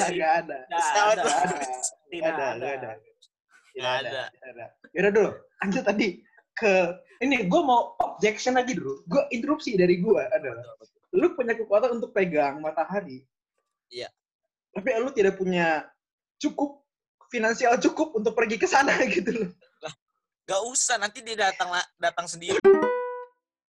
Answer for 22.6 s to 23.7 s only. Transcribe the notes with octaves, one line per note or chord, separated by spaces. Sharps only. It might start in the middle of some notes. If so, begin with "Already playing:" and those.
G4
D#4
B4